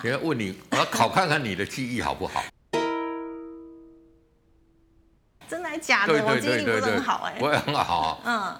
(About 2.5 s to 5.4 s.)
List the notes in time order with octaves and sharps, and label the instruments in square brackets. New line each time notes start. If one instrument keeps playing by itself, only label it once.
[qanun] E4 A#4 D#5